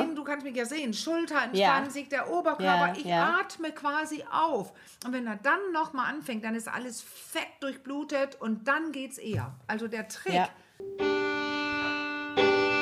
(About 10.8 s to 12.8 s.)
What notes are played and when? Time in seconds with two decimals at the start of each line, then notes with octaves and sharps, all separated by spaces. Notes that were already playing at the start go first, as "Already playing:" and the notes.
Already playing: G4
11.00 D4 G4
12.37 D4 G4 B4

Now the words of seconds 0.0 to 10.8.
sehen, du kannst mich ja sehen, Schulter entspannen ja. sich, der Oberkörper. Ja, ich ja. atme quasi auf. Und wenn er dann nochmal anfängt, dann ist alles fett durchblutet und dann geht's eher. Also der Trick.